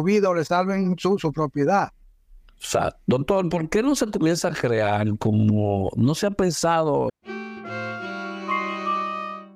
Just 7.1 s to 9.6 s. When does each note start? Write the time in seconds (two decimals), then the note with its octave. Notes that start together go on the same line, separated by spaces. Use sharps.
7.24 A3 F#4 G4
7.65 A2 F#4 C5 F5
8.01 G3 E4 F#4
8.48 D#5 C6 C#6 C7
8.86 D6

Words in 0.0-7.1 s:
vida o le salven su, su propiedad. O sea, doctor, ¿por qué no se comienza a crear como, no se ha pensado